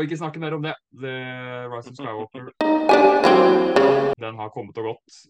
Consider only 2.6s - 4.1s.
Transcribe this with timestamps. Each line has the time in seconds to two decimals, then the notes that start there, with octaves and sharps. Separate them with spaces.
2.61 D#4
2.89 D4 G4 G#5
3.24 E3 F#3 C4
3.76 C#3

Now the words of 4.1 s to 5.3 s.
den har kommet og gått,